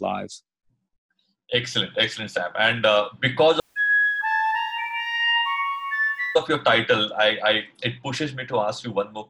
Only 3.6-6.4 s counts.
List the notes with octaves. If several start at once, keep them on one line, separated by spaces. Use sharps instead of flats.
G#6
A5
A#5
D7
A#5
C#6
A6
B6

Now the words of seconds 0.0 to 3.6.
lives. Excellent, excellent, Sam. And uh, because